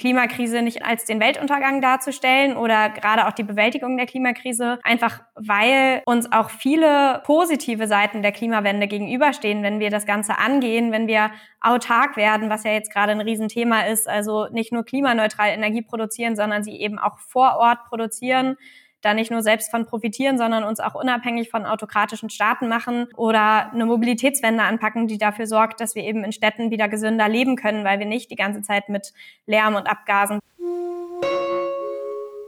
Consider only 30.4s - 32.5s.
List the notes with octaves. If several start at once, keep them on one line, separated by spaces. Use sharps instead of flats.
F4
C#5
G#4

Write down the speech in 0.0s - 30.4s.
Klimakrise nicht als den Weltuntergang darzustellen oder gerade auch die Bewältigung der Klimakrise, einfach weil uns auch viele positive Seiten der Klimawende gegenüberstehen, wenn wir das Ganze angehen, wenn wir autark werden, was ja jetzt gerade ein Riesenthema ist, also nicht nur klimaneutral Energie produzieren, sondern sie eben auch vor Ort produzieren da nicht nur selbst von profitieren, sondern uns auch unabhängig von autokratischen Staaten machen oder eine Mobilitätswende anpacken, die dafür sorgt, dass wir eben in Städten wieder gesünder leben können, weil wir nicht die ganze Zeit mit Lärm und Abgasen